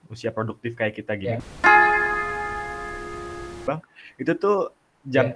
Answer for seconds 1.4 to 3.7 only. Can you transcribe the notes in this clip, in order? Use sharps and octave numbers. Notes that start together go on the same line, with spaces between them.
F4 G#4